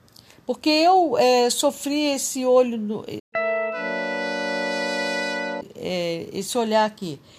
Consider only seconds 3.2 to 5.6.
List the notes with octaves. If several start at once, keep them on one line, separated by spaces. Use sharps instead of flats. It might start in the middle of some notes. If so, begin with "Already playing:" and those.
A3 A#4 E5
F#3 A#3 D4 B4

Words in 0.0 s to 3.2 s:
Porque eu é, sofri esse olho, do,